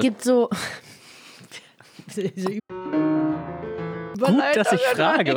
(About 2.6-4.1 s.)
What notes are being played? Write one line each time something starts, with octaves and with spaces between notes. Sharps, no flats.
F#3
D3
D#3
F#3
C#3
E2
F3
A3
E3
E3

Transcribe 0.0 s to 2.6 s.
gibt so. Diese